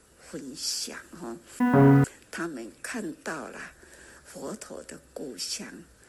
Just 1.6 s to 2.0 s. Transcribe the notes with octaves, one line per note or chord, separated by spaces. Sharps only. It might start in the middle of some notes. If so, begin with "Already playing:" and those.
Already playing: B3
C#3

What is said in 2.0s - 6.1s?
他们看到了佛陀的故乡，